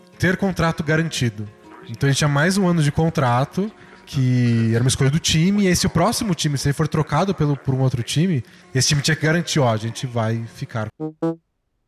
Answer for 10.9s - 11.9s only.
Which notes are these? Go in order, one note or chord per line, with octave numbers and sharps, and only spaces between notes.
D#3
E3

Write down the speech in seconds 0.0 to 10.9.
ter contrato garantido. Então ele tinha mais um ano de contrato, que era uma escolha do time, e esse o próximo time, se ele for trocado pelo, por um outro time, esse time tinha que garantir, ó, a gente vai ficar